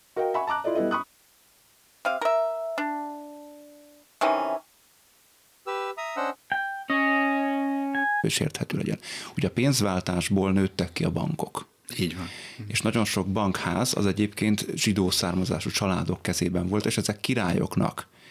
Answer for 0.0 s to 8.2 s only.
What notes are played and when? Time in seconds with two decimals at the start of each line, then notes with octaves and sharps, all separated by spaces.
0.16 F#4 A#4 D#5 F5 G5
0.34 E5 F#5 G#5 B5 C#6
0.47 A5 A#5 D6 F#6
0.64 E4 F4 A4 D5 D#5
0.75 G3 B3 E4 A4 D#5
0.91 B5 C#6 D#6 F#6
2.05 C3 F5
2.21 A#4 E5
2.78 D4
4.21 C3 D#3 E3 C#4
5.67 G4 B4 E6
5.98 E5 A#5 D#6
6.17 C#4 D4 C5 D#5 F#5 E6
6.52 G5
6.90 C#4 D#5
7.95 G#5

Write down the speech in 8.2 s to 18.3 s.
és érthető legyen. Ugye a pénzváltásból nőttek ki a bankok. Így van. És nagyon sok bankház az egyébként zsidó származású családok kezében volt, és ezek királyoknak,